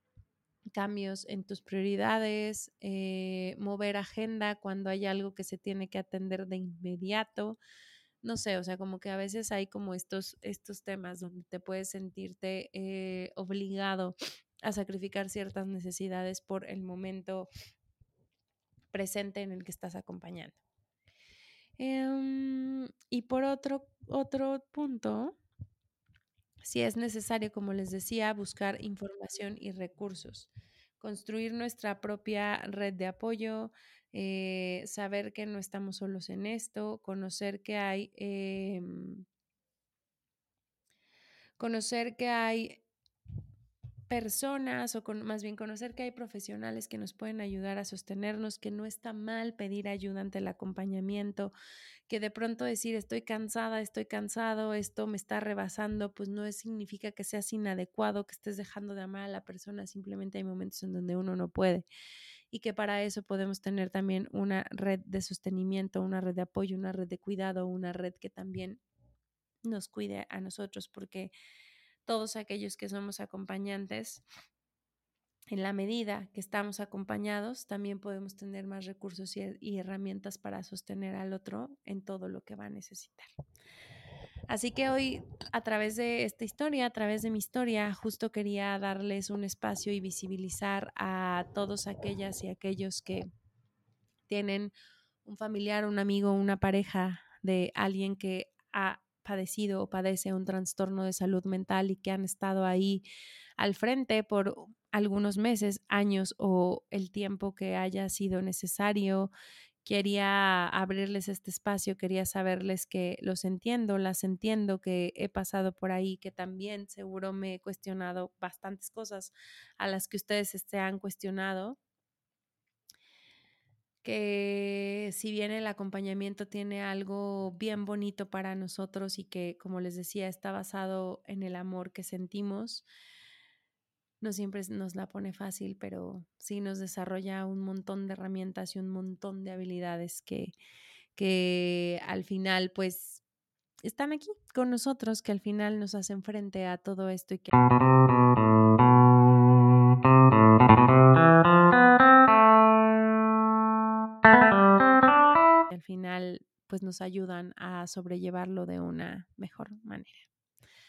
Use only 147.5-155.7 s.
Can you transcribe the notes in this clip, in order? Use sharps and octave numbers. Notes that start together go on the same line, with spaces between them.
B2
B2
C3
B2
A2
B2
C3
A2
B2
A2
B2
C3
E3
F3
B3
C4
A3
A3
B3
A3
G3
C4
C4
D4
E4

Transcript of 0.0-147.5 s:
cambios en tus prioridades, eh, mover agenda cuando hay algo que se tiene que atender de inmediato. No sé, o sea, como que a veces hay como estos, estos temas donde te puedes sentirte eh, obligado a sacrificar ciertas necesidades por el momento presente en el que estás acompañando. Em, y por otro, otro punto, si es necesario, como les decía, buscar información y recursos, construir nuestra propia red de apoyo, eh, saber que no estamos solos en esto, conocer que hay, em, conocer que hay personas o con, más bien conocer que hay profesionales que nos pueden ayudar a sostenernos, que no está mal pedir ayuda ante el acompañamiento, que de pronto decir estoy cansada, estoy cansado, esto me está rebasando, pues no significa que seas inadecuado, que estés dejando de amar a la persona, simplemente hay momentos en donde uno no puede. Y que para eso podemos tener también una red de sostenimiento, una red de apoyo, una red de cuidado, una red que también nos cuide a nosotros, porque todos aquellos que somos acompañantes, en la medida que estamos acompañados, también podemos tener más recursos y, herramientas para sostener al otro en todo lo que va a necesitar. Así que hoy, a través de esta historia, a través de mi historia, justo quería darles un espacio y visibilizar a todos aquellas y aquellos que tienen un familiar, un amigo, una pareja de alguien que ha padecido o padece un trastorno de salud mental y que han estado ahí al frente por algunos meses, años o el tiempo que haya sido necesario. Quería abrirles este espacio, quería saberles que los entiendo, las entiendo, que he pasado por ahí, que también seguro me he cuestionado bastantes cosas a las que ustedes se han cuestionado que si bien el acompañamiento tiene algo bien bonito para nosotros y que, como les decía, está basado en el amor que sentimos, no siempre nos la pone fácil, pero sí nos desarrolla un montón de herramientas y un montón de habilidades que, que al final, pues, están aquí con nosotros, que al final nos hacen frente a todo esto y que